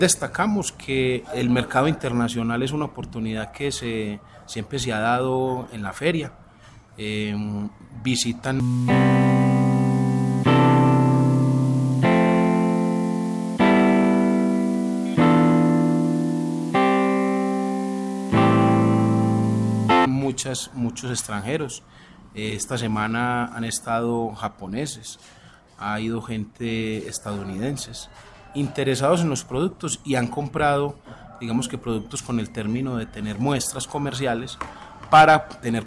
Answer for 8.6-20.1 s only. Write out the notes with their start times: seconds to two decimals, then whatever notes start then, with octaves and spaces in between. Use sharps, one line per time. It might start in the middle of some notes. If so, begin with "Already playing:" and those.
Already playing: B2
8.88 C3 G3 B3
10.46 C3 E3 B3 D4 A4
12.03 F3 A3 C4
13.60 G3 B3 E4 A4
15.17 E3 B3 D4 F4 A4
16.74 G3 C4 G4
18.32 A2 E3 G3 C4 G4
19.89 C4 F4 A4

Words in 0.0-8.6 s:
destacamos que el mercado internacional es una oportunidad que se, siempre se ha dado en la feria. Em, visitan